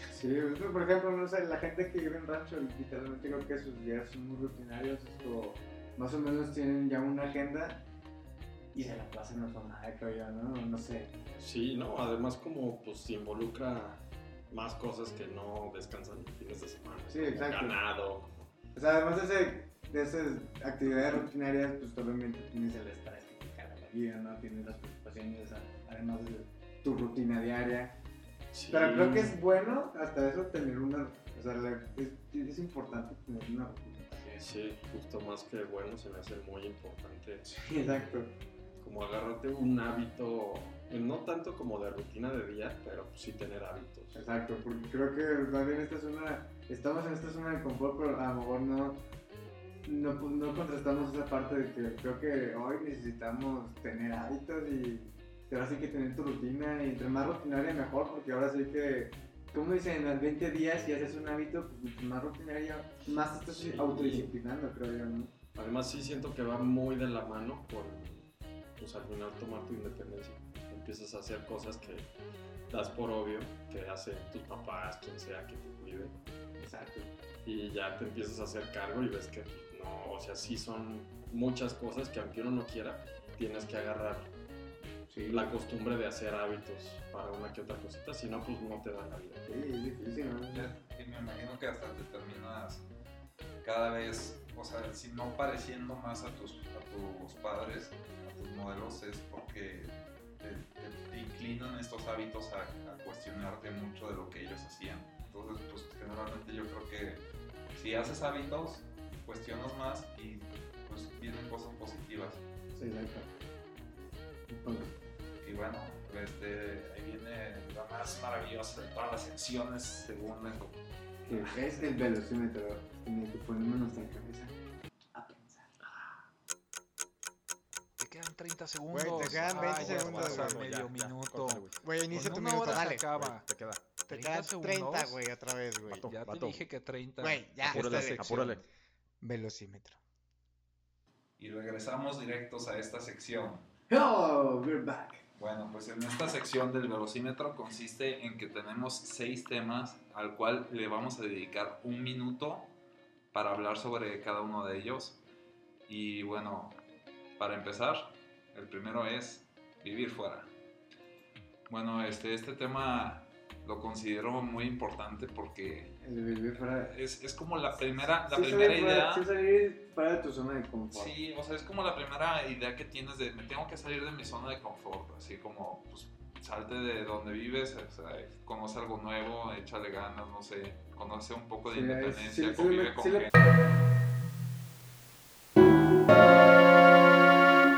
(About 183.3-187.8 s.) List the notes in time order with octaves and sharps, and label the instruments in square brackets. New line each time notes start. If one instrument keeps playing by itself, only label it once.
[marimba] B2 E3 B4 A#6
[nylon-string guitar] D#2 E4 F#4
[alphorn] F3 [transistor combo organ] C#4 F4 [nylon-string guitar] D#5